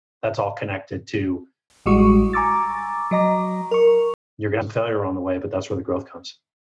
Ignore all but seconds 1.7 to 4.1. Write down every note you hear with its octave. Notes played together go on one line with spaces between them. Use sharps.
A1 G3 G#3 F#4 C#6
G#5 A#5 C#6 D6 E6 A6
F#3 D#5 A#5 D6
A#4 C#6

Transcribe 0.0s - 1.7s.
That's all connected to